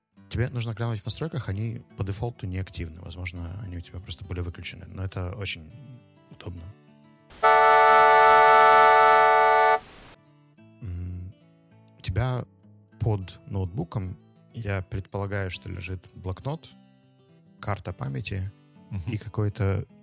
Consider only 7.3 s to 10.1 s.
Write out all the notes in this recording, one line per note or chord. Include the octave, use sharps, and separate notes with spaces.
A4 D5 E5 F#5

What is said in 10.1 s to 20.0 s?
У тебя под ноутбуком я предполагаю, что лежит блокнот, карта памяти угу. и какой-то